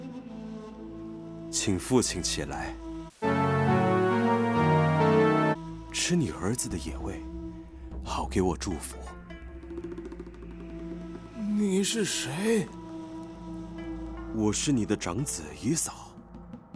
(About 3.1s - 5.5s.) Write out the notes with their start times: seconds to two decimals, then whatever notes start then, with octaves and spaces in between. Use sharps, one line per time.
3.22 F#2 C#3 A3 A4
3.66 A2 F#3 F#4
4.10 A2 A#3 A#4
4.54 F#2 D#3 A#3 A#4
4.99 F#2 D#3 A3 A4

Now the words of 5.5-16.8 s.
吃你儿子的野味，好给我祝福。你是谁？我是你的长子以扫。